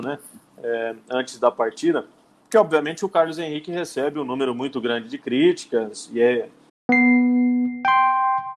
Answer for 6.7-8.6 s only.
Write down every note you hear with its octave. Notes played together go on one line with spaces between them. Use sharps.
B3 C7
G5 C6